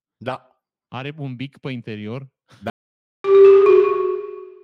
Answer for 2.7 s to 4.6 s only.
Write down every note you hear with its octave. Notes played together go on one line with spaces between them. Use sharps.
G4
G4
G#4
F#4